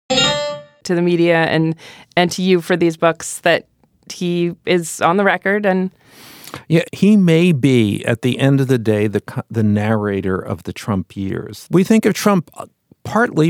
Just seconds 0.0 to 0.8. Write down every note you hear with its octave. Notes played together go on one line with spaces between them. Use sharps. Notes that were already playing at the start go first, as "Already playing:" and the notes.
C4
A#4
D4